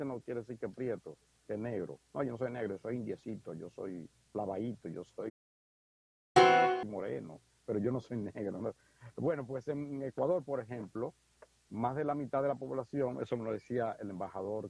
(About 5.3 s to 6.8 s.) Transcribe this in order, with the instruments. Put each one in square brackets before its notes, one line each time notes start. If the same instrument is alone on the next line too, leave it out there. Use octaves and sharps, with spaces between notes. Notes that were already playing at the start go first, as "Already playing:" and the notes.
[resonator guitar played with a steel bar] E3 B3 C4 [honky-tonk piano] F#4